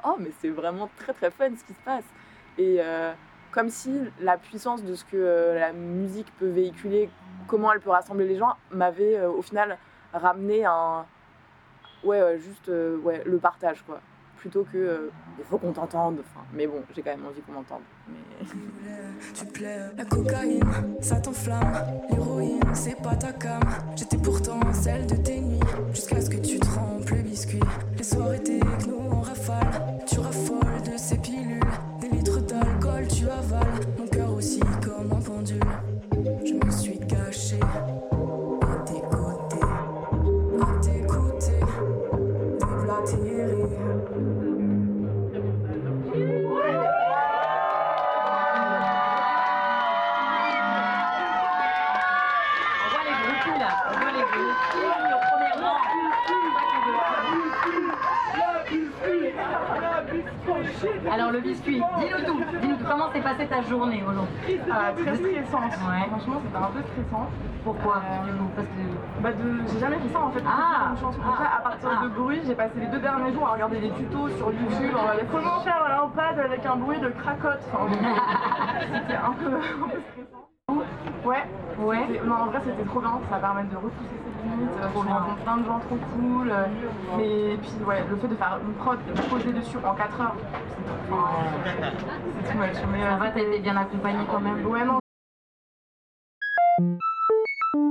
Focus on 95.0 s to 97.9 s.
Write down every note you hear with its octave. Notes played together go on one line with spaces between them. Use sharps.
G#6
F5
F3
E6
A4
C#7
E6
D4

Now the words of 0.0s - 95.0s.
oh mais c'est vraiment très très fun ce qui se passe. Et euh, comme si la puissance de ce que euh, la musique peut véhiculer comment elle peut rassembler les gens m'avait au final ramené un ouais, juste ouais, le partage quoi plutôt que euh, faut qu'on t'entende enfin mais bon j'ai quand même envie qu'on m'entende mais Tu plais, la cocaïne, ça t'enflamme. L'héroïne, c'est pas ta cam. J'étais pourtant celle de tes nuits. Jusqu'à ce que tu trempes le biscuit. Les soirées techno en rafale. Tu raffoles Ta journée aujourd'hui Ah, très stressante. Ouais. Franchement, c'était un peu stressant. Pourquoi Euh, du coup Parce que Bah de... J'ai jamais fait ça en fait. Ah. Une chanson. Ah. À partir Ah. de bruit, j'ai passé les deux derniers jours à regarder des tutos sur YouTube. On comment faire un lampade avec un bruit de cracotte. Enfin, c'était un peu, un peu stressant. Ouais. Non, en vrai, c'était trop bien. Ça permet de repousser ses limites. euh, Tu rencontres plein de gens trop cool. euh, Mais puis, ouais, le fait de faire une prod poser dessus en 4 heures, c'est enfin, c'est too much. Mais, Ça va, t'as été bien accompagné quand même. Ouais, non,